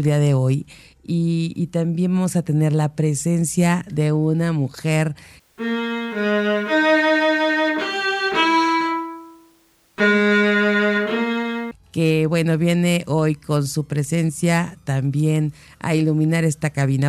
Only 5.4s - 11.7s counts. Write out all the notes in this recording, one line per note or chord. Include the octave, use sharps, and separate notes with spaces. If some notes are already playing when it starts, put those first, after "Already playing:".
A#3
G#3
D#4
G4
E4
G#3
A#3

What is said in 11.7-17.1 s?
que bueno, viene hoy con su presencia también a iluminar esta cabina.